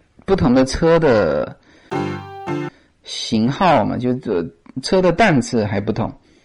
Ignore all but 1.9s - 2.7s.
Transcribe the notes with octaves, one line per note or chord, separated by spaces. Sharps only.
G2 D3 F3 G4
D3 F3